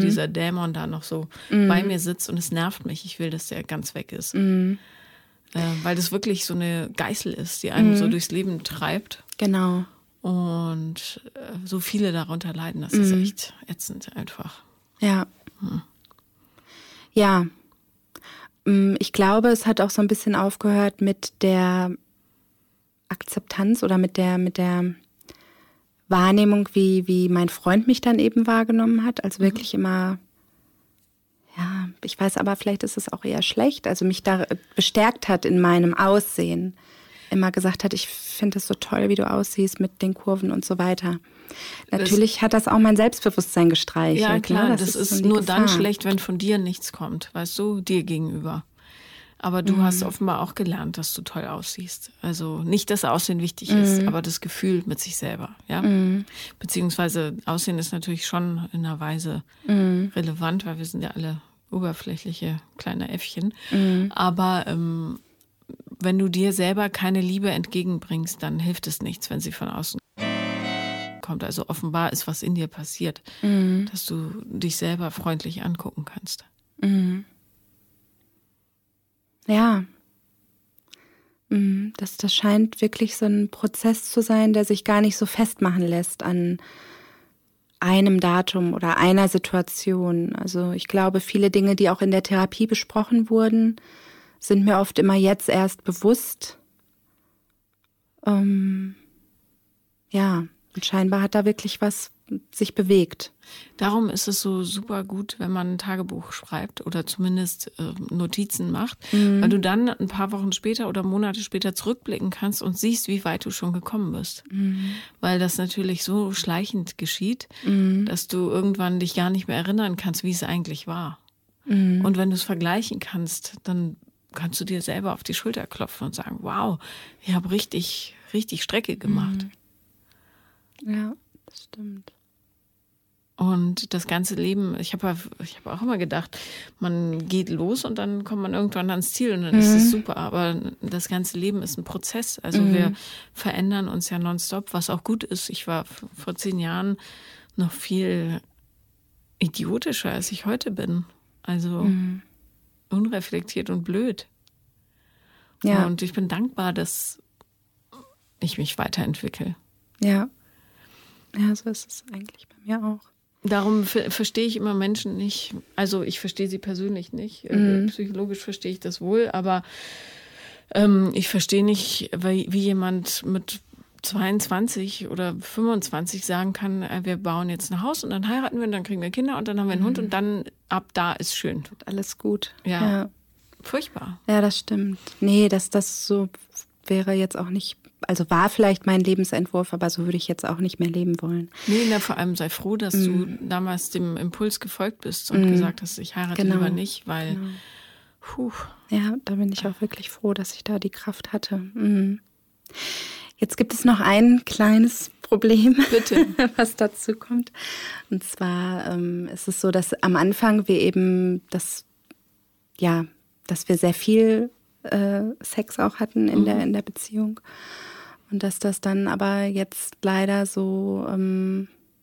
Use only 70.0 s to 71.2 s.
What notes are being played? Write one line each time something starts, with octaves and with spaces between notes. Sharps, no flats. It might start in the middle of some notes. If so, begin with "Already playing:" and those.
A2 F#3 A3 C4 D#4 D5 E5
E5 F#5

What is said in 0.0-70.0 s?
wie dieser Dämon da noch so mhm. bei mir sitzt und es nervt mich. Ich will, dass der ganz weg ist. Mhm. Äh, weil das wirklich so eine Geißel ist, die einem so mhm. durchs Leben treibt. Genau. Und äh, so viele darunter leiden, das ist mhm. echt ätzend einfach. Ja. Hm. Ja. Mm, ich glaube, es hat auch so ein bisschen aufgehört mit der Akzeptanz oder mit der, mit der Wahrnehmung, wie, wie mein Freund mich dann eben wahrgenommen hat. Also mhm. wirklich immer, ja, ich weiß aber, vielleicht ist es auch eher schlecht, also mich da bestärkt hat in meinem Aussehen immer gesagt hat, ich finde es so toll, wie du aussiehst mit den Kurven und so weiter. Natürlich das, hat das auch mein Selbstbewusstsein gestreichelt. Ja, ne? klar, das, das, ist, ist nur Gefahr. dann schlecht, wenn von dir nichts kommt, weißt du, dir gegenüber. Aber du mhm. hast offenbar auch gelernt, dass du toll aussiehst. Also nicht, dass Aussehen wichtig mhm. ist, aber das Gefühl mit sich selber, ja. Mhm. Beziehungsweise Aussehen ist natürlich schon in einer Weise mhm. relevant, weil wir sind ja alle oberflächliche kleine Äffchen. Mhm. Aber ähm, wenn du dir selber keine Liebe entgegenbringst, dann hilft es nichts, wenn sie von außen